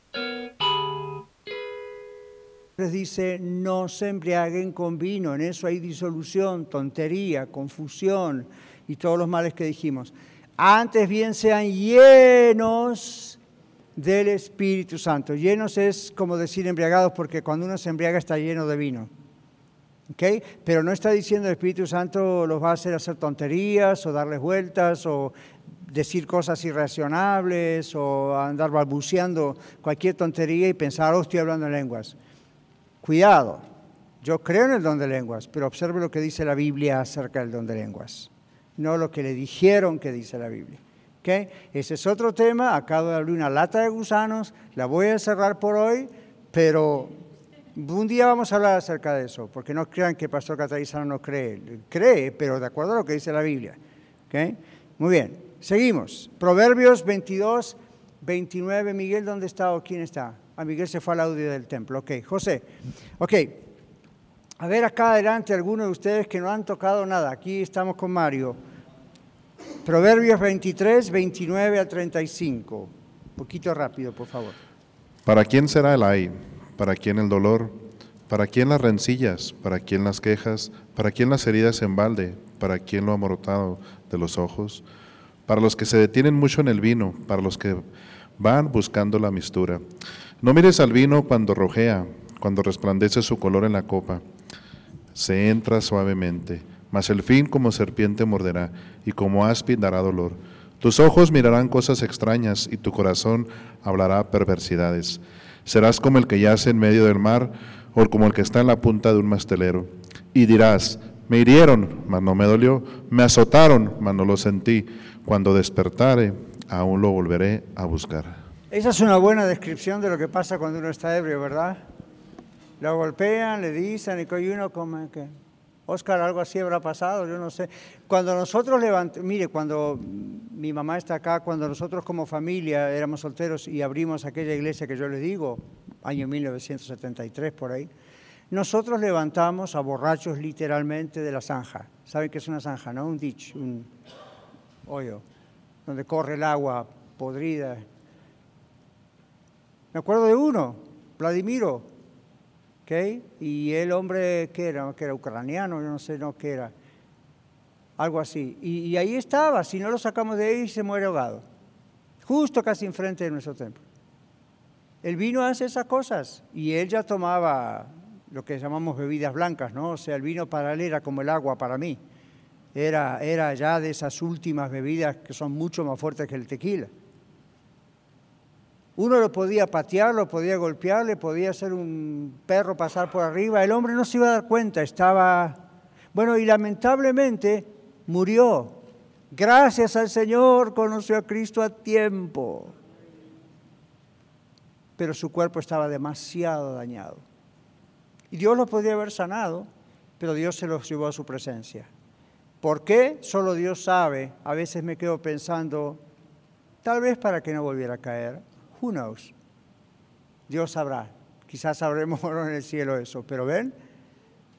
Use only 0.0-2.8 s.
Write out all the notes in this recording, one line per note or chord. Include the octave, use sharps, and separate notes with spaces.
B3 A#4 C#5
D2 G4 G#4 G#5 A5 B5
G#4 B4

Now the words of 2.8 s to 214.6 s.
les dice, no se embriaguen con vino, en eso hay disolución, tontería, confusión y todos los males que dijimos. Antes bien sean llenos del Espíritu Santo. Llenos es como decir embriagados, porque cuando uno se embriaga está lleno de vino. Pero no está diciendo el Espíritu Santo los va a hacer hacer tonterías o darles vueltas o decir cosas irracionables o andar balbuceando cualquier tontería y pensar, oh, estoy hablando en lenguas. Cuidado, yo creo en el don de lenguas, pero observe lo que dice la Biblia acerca del don de lenguas no lo que le dijeron que dice la Biblia. ¿Okay? Ese es otro tema, acabo de abrir una lata de gusanos, la voy a cerrar por hoy, pero un día vamos a hablar acerca de eso, porque no crean que pastor Catarizano no cree, cree, pero de acuerdo a lo que dice la Biblia. ¿Okay? Muy bien, seguimos. Proverbios 22, 29, Miguel, ¿dónde está o quién está? A ah, Miguel se fue al audio del templo, ok. José, ok. A ver acá adelante algunos de ustedes que no han tocado nada. Aquí estamos con Mario. Proverbios 23, 29 a 35. Un poquito rápido, por favor. ¿Para quién será el ay? ¿Para quién el dolor? ¿Para quién las rencillas? ¿Para quién las quejas? ¿Para quién las heridas en balde? ¿Para quién lo amorotado de los ojos? Para los que se detienen mucho en el vino, para los que van buscando la mistura. No mires al vino cuando rojea, cuando resplandece su color en la copa se entra suavemente, mas el fin como serpiente morderá, y como áspid dará dolor. Tus ojos mirarán cosas extrañas, y tu corazón hablará perversidades. Serás como el que yace en medio del mar, o como el que está en la punta de un mastelero. Y dirás, me hirieron, mas no me dolió, me azotaron, mas no lo sentí. Cuando despertare, aún lo volveré a buscar. Esa es una buena descripción de lo que pasa cuando uno está ebrio, ¿verdad? Lo golpean, le dicen, y uno como que, Oscar, algo así habrá pasado, yo no sé. Cuando nosotros levantamos, mire, cuando mi mamá está acá, cuando nosotros como familia éramos solteros y abrimos aquella iglesia que yo les digo, año 1973 por ahí, nosotros levantamos a borrachos literalmente de la zanja. ¿Saben qué es una zanja, no? Un ditch, un hoyo, donde corre el agua podrida. Me acuerdo de uno, Vladimiro, y el hombre, que era? Que era ucraniano, yo no sé, no, qué era. Algo así. Y, ahí estaba, si no lo sacamos de ahí, se muere ahogado. Justo casi enfrente de nuestro templo. El vino hace esas cosas y él ya tomaba lo que llamamos bebidas blancas, ¿no? O sea, el vino para él era como el agua para mí. era, era ya de esas últimas bebidas que son mucho más fuertes que el tequila. Uno lo podía patear, lo podía golpear, le podía hacer un perro pasar por arriba. El hombre no se iba a dar cuenta, estaba... Bueno, y lamentablemente murió. Gracias al Señor conoció a Cristo a tiempo. Pero su cuerpo estaba demasiado dañado. Y Dios lo podía haber sanado, pero Dios se los llevó a su presencia. ¿Por qué? Solo Dios sabe. A veces me quedo pensando, tal vez para que no volviera a caer Who knows? Dios sabrá. Quizás sabremos en el cielo eso. Pero ven,